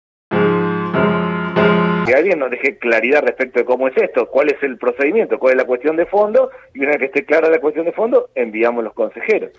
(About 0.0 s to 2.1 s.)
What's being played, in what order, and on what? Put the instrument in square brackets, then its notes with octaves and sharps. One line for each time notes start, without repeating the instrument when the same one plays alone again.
[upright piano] G#2 F3 G#3
F#2 F3 G#3
F#2 F3 G#3